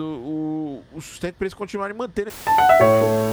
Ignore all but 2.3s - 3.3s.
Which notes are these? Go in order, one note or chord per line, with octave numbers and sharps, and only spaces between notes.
A5
F#5
E5
A2 C#5
A3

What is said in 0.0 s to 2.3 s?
o, o sustento para eles continuarem mantendo